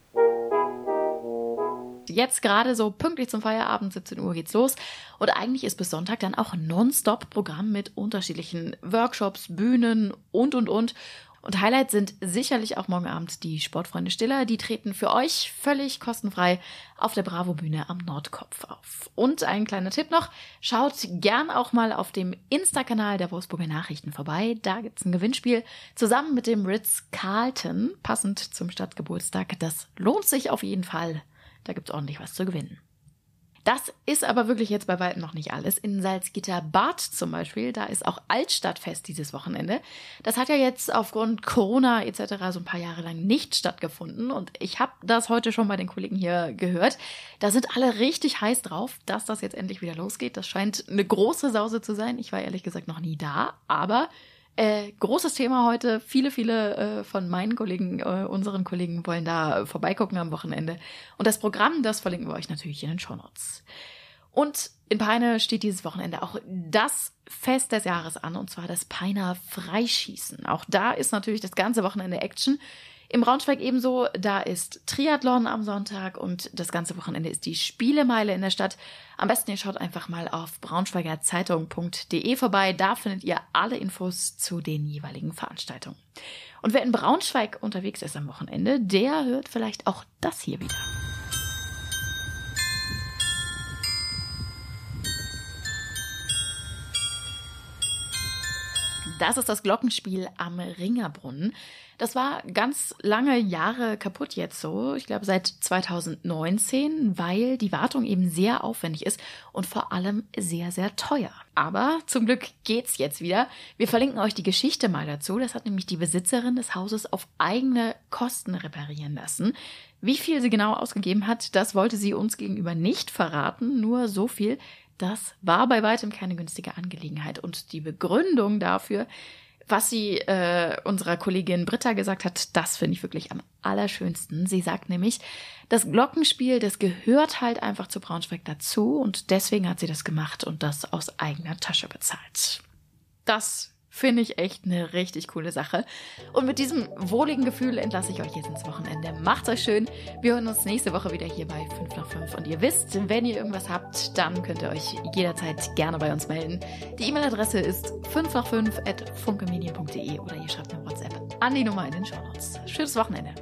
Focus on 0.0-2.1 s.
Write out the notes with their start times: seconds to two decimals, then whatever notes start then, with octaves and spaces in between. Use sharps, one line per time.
0.15 A#2 G4 A#4
0.50 B2 E4 G#4
0.86 A#2 D#4 G4
1.21 A#2
1.56 B2 E4 G#4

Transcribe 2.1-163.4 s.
Jetzt gerade so pünktlich zum Feierabend, 17 Uhr geht's los. Und eigentlich ist bis Sonntag dann auch Nonstop-Programm mit unterschiedlichen Workshops, Bühnen und, und, und. Und Highlights sind sicherlich auch morgen Abend die Sportfreunde Stiller. Die treten für euch völlig kostenfrei auf der Bravo-Bühne am Nordkopf auf. Und ein kleiner Tipp noch, schaut gern auch mal auf dem Insta-Kanal der Wolfsburger Nachrichten vorbei. Da gibt's ein Gewinnspiel zusammen mit dem Ritz Carlton, passend zum Stadtgeburtstag. Das lohnt sich auf jeden Fall. Da gibt's ordentlich was zu gewinnen. Das ist aber wirklich jetzt bei weitem noch nicht alles. In Salzgitter Bad zum Beispiel, da ist auch Altstadtfest dieses Wochenende. Das hat ja jetzt aufgrund Corona etc. so ein paar Jahre lang nicht stattgefunden. Und ich habe das heute schon bei den Kollegen hier gehört. Da sind alle richtig heiß drauf, dass das jetzt endlich wieder losgeht. Das scheint eine große Sause zu sein. Ich war ehrlich gesagt noch nie da, aber äh, großes Thema heute. Viele, viele äh, von meinen Kollegen, äh, unseren Kollegen wollen da vorbeigucken am Wochenende. Und das Programm, das verlinken wir euch natürlich in den Show Notes. Und in Peine steht dieses Wochenende auch das Fest des Jahres an, und zwar das Peiner Freischießen. Auch da ist natürlich das ganze Wochenende Action. Im Braunschweig ebenso, da ist Triathlon am Sonntag und das ganze Wochenende ist die Spielemeile in der Stadt. Am besten ihr schaut einfach mal auf braunschweigerzeitung.de vorbei, da findet ihr alle Infos zu den jeweiligen Veranstaltungen. Und wer in Braunschweig unterwegs ist am Wochenende, der hört vielleicht auch das hier wieder. Das ist das Glockenspiel am Ringerbrunnen. Das war ganz lange Jahre kaputt jetzt so. Ich glaube seit 2019, weil die Wartung eben sehr aufwendig ist und vor allem sehr, sehr teuer. Aber zum Glück geht's jetzt wieder. Wir verlinken euch die Geschichte mal dazu. Das hat nämlich die Besitzerin des Hauses auf eigene Kosten reparieren lassen. Wie viel sie genau ausgegeben hat, das wollte sie uns gegenüber nicht verraten. Nur so viel, das war bei weitem keine günstige Angelegenheit. Und die Begründung dafür, was sie äh, unserer Kollegin Britta gesagt hat, das finde ich wirklich am allerschönsten. Sie sagt nämlich, das Glockenspiel, das gehört halt einfach zu Braunschweig dazu und deswegen hat sie das gemacht und das aus eigener Tasche bezahlt. Das Finde ich echt eine richtig coole Sache. Und mit diesem wohligen Gefühl entlasse ich euch jetzt ins Wochenende. Macht's euch schön. Wir hören uns nächste Woche wieder hier bei 5 nach 5. Und ihr wisst, wenn ihr irgendwas habt, dann könnt ihr euch jederzeit gerne bei uns melden. Die E-Mail-Adresse ist 5 nach 5 at funkemedien.de oder ihr schreibt eine WhatsApp an die Nummer in den Show Notes. Schönes Wochenende.